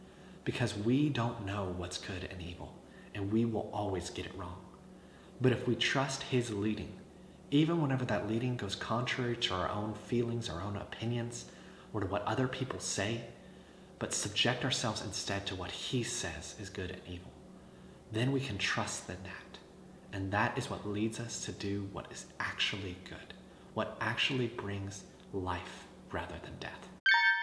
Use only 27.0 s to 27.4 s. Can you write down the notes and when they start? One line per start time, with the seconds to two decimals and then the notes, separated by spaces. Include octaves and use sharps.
27.06 G6
27.09 C#7
27.11 A6
27.14 A#5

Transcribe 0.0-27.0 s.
Because we don't know what's good and evil, and we will always get it wrong. But if we trust his leading, even whenever that leading goes contrary to our own feelings, our own opinions, or to what other people say, but subject ourselves instead to what he says is good and evil, then we can trust in that. And that is what leads us to do what is actually good, what actually brings life rather than death.